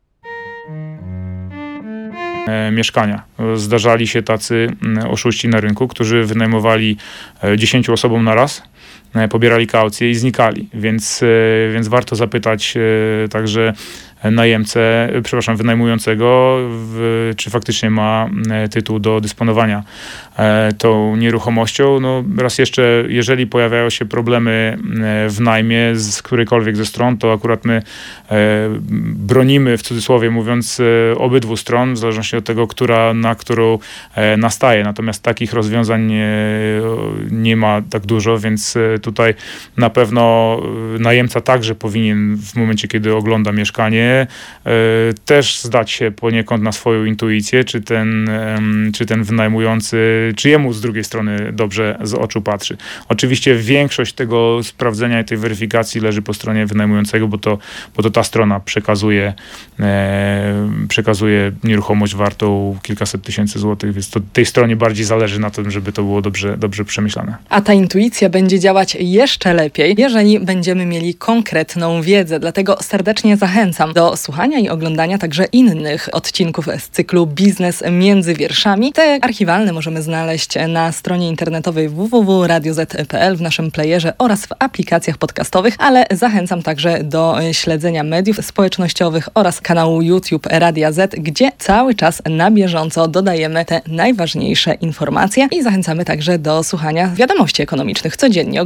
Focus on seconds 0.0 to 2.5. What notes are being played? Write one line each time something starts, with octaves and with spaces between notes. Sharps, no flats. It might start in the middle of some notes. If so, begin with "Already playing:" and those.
A#4
D#3
F#2
D4
A3
F4